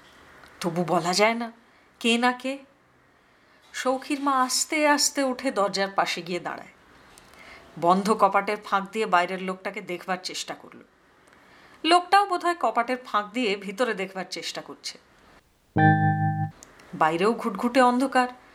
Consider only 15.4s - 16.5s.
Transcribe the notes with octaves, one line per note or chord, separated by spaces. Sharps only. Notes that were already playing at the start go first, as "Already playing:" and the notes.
G#2 D#3 G5 A6